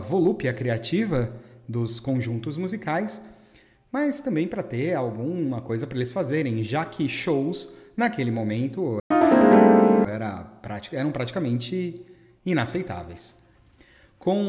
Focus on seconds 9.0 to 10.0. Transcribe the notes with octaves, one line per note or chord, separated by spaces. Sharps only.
D#4 F4
D4 E4
A#3 C4
G#3 A#3
G3 A3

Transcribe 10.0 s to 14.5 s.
era, eram praticamente inaceitáveis. Com